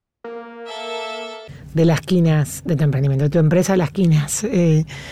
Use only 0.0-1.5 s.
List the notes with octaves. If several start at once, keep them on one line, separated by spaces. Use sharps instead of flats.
A#3
A4 E5